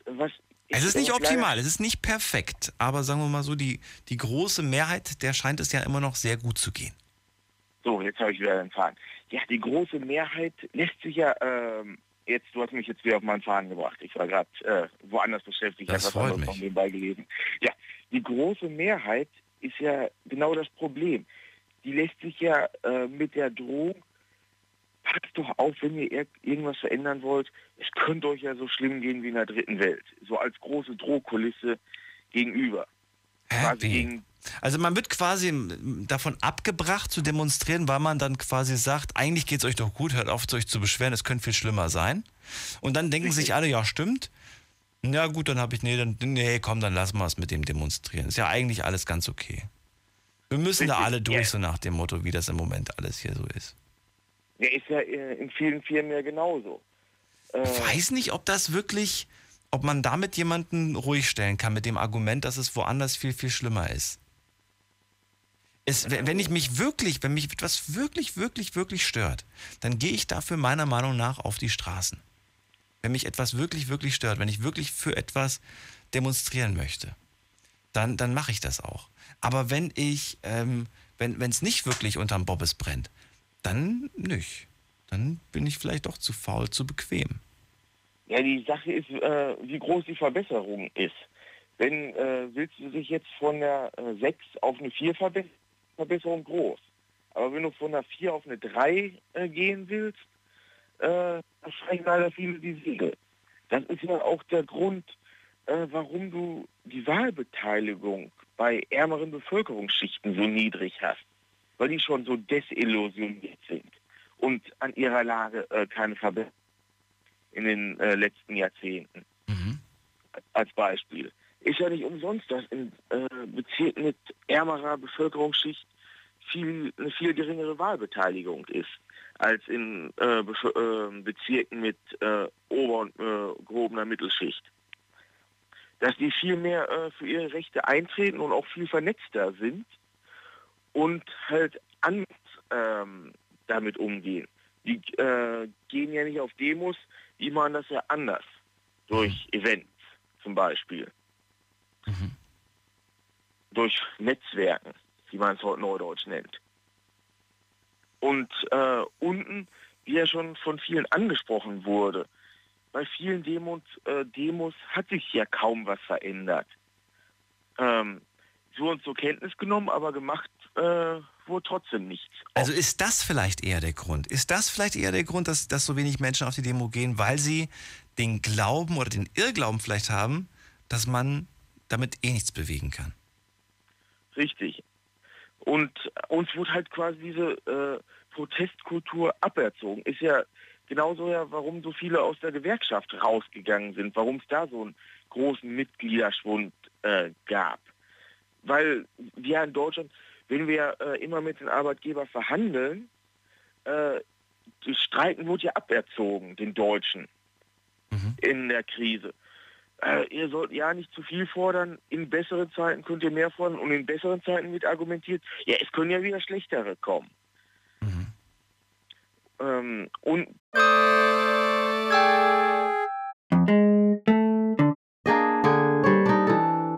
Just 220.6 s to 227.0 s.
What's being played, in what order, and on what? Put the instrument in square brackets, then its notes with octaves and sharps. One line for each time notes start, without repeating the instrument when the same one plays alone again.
[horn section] A3 D5 [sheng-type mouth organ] C5 [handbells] D#6 G6
[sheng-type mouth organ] G#4 [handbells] G5 E6 G#6
[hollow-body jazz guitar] F2
G#3
A3
D3
[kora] A#3 D4 G#4 D#5
D3 G#4
G3 C5 C#5
D4 D#4
E3 A4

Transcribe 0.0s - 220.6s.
was Es ist nicht aber optimal, es ist nicht perfekt, aber sagen wir mal so, die, die große Mehrheit, der scheint es ja immer noch sehr gut zu gehen. So, jetzt habe ich wieder den Faden. Ja, die große Mehrheit lässt sich ja, ähm, jetzt, du hast mich jetzt wieder auf meinen Faden gebracht. Ich war gerade äh, woanders beschäftigt, Das hab was anderes nebenbei gelesen. Ja, die große Mehrheit ist ja genau das Problem. Die lässt sich ja äh, mit der Drohung, packt doch auf, wenn ihr ir irgendwas verändern wollt, es könnte euch ja so schlimm gehen wie in der dritten Welt. So als große Drohkulisse gegenüber. Quasi gegen Also man wird quasi davon abgebracht zu demonstrieren, weil man dann quasi sagt, eigentlich geht es euch doch gut, hört auf, euch zu beschweren, es könnte viel schlimmer sein. Und dann denken sich alle, ja stimmt. Ja gut, dann habe ich, nee, dann, nee, komm, dann lassen wir es mit dem demonstrieren. Ist ja eigentlich alles ganz okay. Wir müssen da Richtig, alle durch, ja. so nach dem Motto, wie das im Moment alles hier so ist. Der ist ja äh, in vielen Firmen ja genauso. Äh, Ich weiß nicht, ob das wirklich, ob man damit jemanden ruhig stellen kann mit dem Argument, dass es woanders viel, viel schlimmer ist. Es, wenn wenn ich mich wirklich, wenn mich etwas wirklich, wirklich, wirklich stört, dann gehe ich dafür meiner Meinung nach auf die Straßen. Wenn mich etwas wirklich, wirklich stört, wenn ich wirklich für etwas demonstrieren möchte, dann, dann mache ich das auch. Aber wenn ich, ähm, wenn es nicht wirklich unterm Bobbes brennt, dann nicht. Dann bin ich vielleicht doch zu faul, zu bequem. Ja, die Sache ist, äh, wie groß die Verbesserung ist. Wenn äh, willst du dich jetzt von der äh, 6 auf eine 4 verbe Verbesserung groß. Aber wenn du von der 4 auf eine 3 äh, gehen willst, äh, streichen leider viele die Segel. Das ist ja auch der Grund, äh, warum du die Wahlbeteiligung bei ärmeren Bevölkerungsschichten so niedrig hast. Weil die schon so desillusioniert sind und an ihrer Lage äh, keine Verbesserung in den äh, letzten Jahrzehnten. Als Beispiel. Ist ja nicht umsonst, dass in äh, Bezirken mit ärmerer Bevölkerungsschicht viel, eine viel geringere Wahlbeteiligung ist als in äh, Bef- äh, Bezirken mit äh, ober- und äh, gehobener Mittelschicht. Dass die viel mehr für ihre Rechte eintreten und auch viel vernetzter sind und halt anders ähm, damit umgehen. Die äh, gehen ja nicht auf Demos, die machen das ja anders. Durch Events zum Beispiel. Durch Netzwerken, wie man es heute neudeutsch nennt. Und äh, unten, wie ja schon von vielen angesprochen wurde, bei vielen Demos, äh, Demos hat sich ja kaum was verändert. Ähm, so und zur Kenntnis genommen, aber gemacht äh, wurde trotzdem nichts. Also ist das vielleicht eher der Grund? Ist das vielleicht eher der Grund, dass, dass so wenig Menschen auf die Demo gehen, weil sie den Glauben oder den Irrglauben vielleicht haben, dass man damit eh nichts bewegen kann? Richtig. Und uns wurde halt quasi diese äh, Protestkultur aberzogen. Ist ja genauso ja, warum so viele aus der Gewerkschaft rausgegangen sind, warum es da so einen großen Mitgliederschwund äh, gab. Weil wir in Deutschland, wenn wir äh, immer mit den Arbeitgebern verhandeln, äh, das Streiken wurde ja aberzogen, den Deutschen, in der Krise. Äh, ihr sollt ja nicht zu viel fordern, in besseren Zeiten könnt ihr mehr fordern und in besseren Zeiten wird argumentiert, ja, es können ja wieder schlechtere kommen. Ähm, und